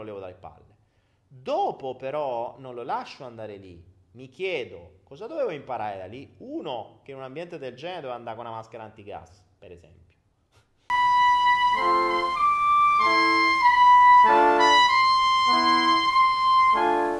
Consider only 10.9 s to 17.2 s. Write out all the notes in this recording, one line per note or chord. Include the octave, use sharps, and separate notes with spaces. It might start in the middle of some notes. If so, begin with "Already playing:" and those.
Already playing: B5
A3 C4 F4 C6
C6
D6
A3 E4 C6
B5
A3 D4 F4 A5
B5
C6
B3 E4
C6
A3 D4 F4 G#5